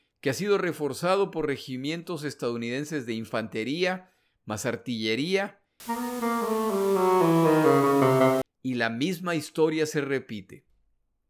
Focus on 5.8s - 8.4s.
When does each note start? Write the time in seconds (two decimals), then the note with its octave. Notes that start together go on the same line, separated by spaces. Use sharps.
5.88 A#3
5.96 B3
6.21 A#3
6.42 G#3
6.46 A3
6.71 G3
6.96 F#3
7.21 E3
7.45 D#3
7.65 C#3
7.83 C#3
8.01 C3
8.20 C3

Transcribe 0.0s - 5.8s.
que ha sido reforzado por regimientos estadounidenses de infantería, más artillería,